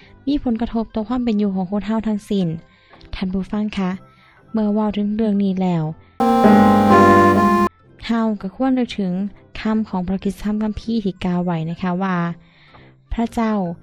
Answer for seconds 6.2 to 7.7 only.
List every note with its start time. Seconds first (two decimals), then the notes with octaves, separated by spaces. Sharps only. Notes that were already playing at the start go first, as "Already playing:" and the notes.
Already playing: A#3 C4
6.44 G2 G#3
6.90 G3 F4
7.35 G#3 F4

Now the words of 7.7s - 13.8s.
เฮาก็ควรนึกถึงคำของพระคริสต์ธรรมคัมภีร์ที่กล่าวไว้นะคะว่าพระเจ้า